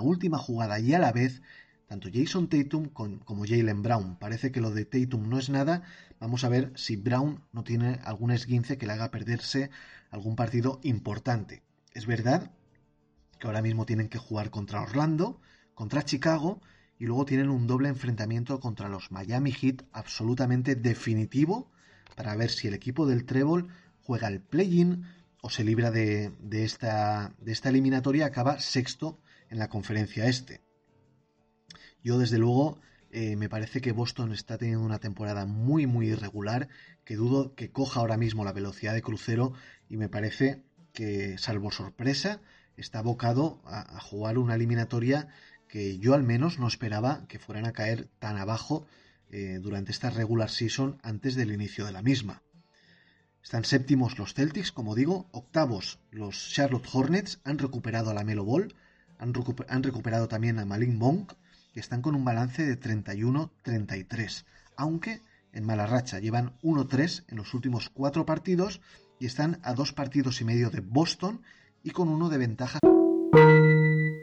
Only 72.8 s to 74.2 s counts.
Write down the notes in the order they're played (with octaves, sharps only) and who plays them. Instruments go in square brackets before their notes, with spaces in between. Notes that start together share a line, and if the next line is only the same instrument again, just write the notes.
[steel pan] E4 F#4
[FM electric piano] D#3 B6 [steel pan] A#4 A#5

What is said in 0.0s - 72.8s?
última jugada y a la vez tanto Jason Tatum como Jalen Brown. Parece que lo de Tatum no es nada. Vamos a ver si Brown no tiene algún esguince que le haga perderse algún partido importante. Es verdad que ahora mismo tienen que jugar contra Orlando, contra Chicago y luego tienen un doble enfrentamiento contra los Miami Heat absolutamente definitivo para ver si el equipo del Trébol juega el play-in o se libra de, esta, de esta eliminatoria, acaba sexto en la conferencia este. Yo desde luego eh, me parece que Boston está teniendo una temporada muy muy irregular, que dudo que coja ahora mismo la velocidad de crucero y me parece que salvo sorpresa está abocado a, jugar una eliminatoria que yo al menos no esperaba que fueran a caer tan abajo eh, durante esta regular season antes del inicio de la misma. Están séptimos los Celtics, como digo, octavos los Charlotte Hornets, han recuperado a la Melo Ball, han, recuperado también a Malik Monk, que están con un balance de 31-33, aunque en mala racha llevan 1-3 en los últimos cuatro partidos y están a dos partidos y medio de Boston y con uno de ventaja